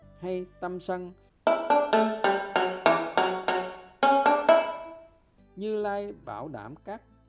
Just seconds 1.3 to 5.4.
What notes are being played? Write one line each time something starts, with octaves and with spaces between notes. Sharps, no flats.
E4
D4
A3
G3
F#3
E3
F#3
F#3
C#4
D4
E4